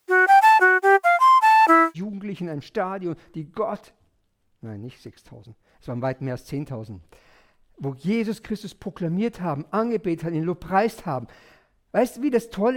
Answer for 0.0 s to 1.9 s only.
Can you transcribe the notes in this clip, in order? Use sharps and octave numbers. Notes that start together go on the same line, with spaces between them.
F#4
G5
A5
F#4
G4
F5
C6
A5
E4